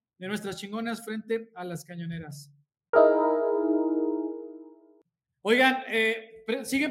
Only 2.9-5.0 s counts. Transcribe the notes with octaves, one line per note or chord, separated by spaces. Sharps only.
D#4 E4 G#4 A#4